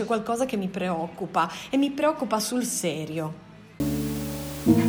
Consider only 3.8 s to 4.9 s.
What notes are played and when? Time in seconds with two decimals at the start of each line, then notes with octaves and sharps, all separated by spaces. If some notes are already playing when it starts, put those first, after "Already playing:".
Already playing: D2 D3 A3 C#4
4.66 A2 E3 A#3 E4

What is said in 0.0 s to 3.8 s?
qualcosa che mi preoccupa e mi preoccupa sul serio.